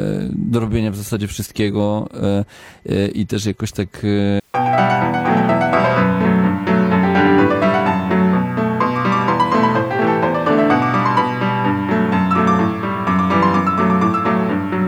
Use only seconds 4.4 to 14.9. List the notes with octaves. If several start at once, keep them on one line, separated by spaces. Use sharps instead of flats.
B2 G5
G5
E5
G3 F#5
F#5
E2
F#5
B2 F#3 A3 G5
G5
E2 E5
F#5
B2 G3 E5
C5
F#2 B4
F#3 A3
G2
F#3 A3
F#2 A4
G4
D3 G3 G4
G4
A2 B4
D5
G3 E5
F#5
F#2 A5
F#3 A3
B2
A3
B2 C6
D6
G3
D6
E2 C6
B5
B2 A3 C6
B5
A2 C5
G4
E3 A3
A4
E2 C5
D5
D3 A3 D5
E5
B2 F#5
D6
G3 D6
C6
B2 B5
G3
G2
F#3 A3
F#2 A5
E6
F#3 A3 D6
D6
A2
G3
F#2 D6
D6
E3 G3 D6
C6
F#2 D6
E6
F#3 A3 D6
D6
A2 D6
E6
F#3 A3 D6
G2
F#3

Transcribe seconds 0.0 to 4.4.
do robienia w zasadzie wszystkiego i też jakoś tak